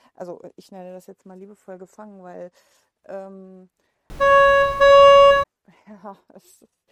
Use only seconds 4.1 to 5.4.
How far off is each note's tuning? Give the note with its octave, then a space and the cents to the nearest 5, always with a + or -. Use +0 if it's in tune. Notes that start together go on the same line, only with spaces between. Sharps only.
C#5 +5
C#5 +15